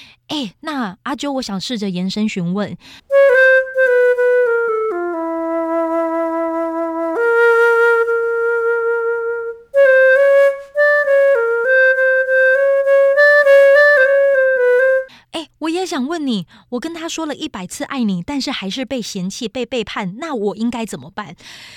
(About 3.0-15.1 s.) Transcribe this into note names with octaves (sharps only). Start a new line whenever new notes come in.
C#5
B4
C5
C5
B4
B4
A#4
A4
F4
E4
A#4
A#4
C#5
C5
C#5
D5
C#5
A#4
C5
C5
C5
C#5
C#5
D5
C#5
D5
C5
C#5
C5
B4
C5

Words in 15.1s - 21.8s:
哎，我也想问你，我跟他说了一百次爱你，但是还是被嫌弃、被背叛，那我应该怎么办？”